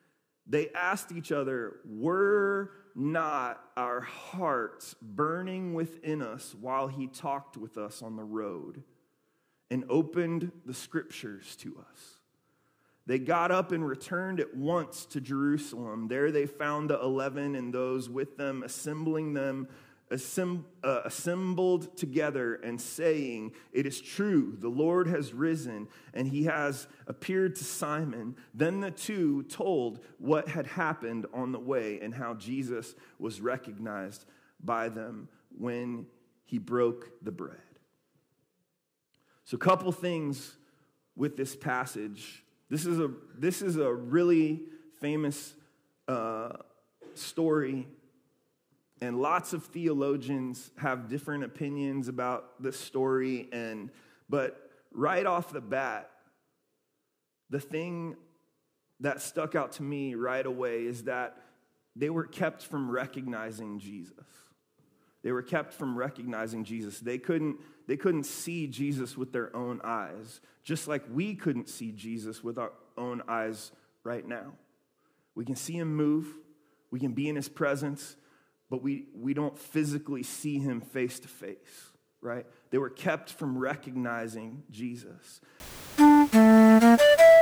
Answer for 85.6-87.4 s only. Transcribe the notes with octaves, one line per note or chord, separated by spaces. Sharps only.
D4
A3
A#3
D5
E5